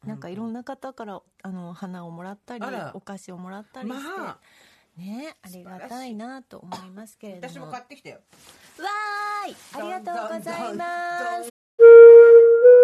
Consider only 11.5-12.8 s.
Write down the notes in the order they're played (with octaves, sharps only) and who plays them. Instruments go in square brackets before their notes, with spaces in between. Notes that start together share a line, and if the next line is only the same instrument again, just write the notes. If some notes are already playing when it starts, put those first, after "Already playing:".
[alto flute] A#4
B4